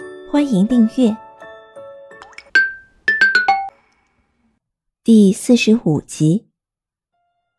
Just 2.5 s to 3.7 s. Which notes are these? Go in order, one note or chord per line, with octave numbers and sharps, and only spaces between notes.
G6
A6
G6
F#6
G5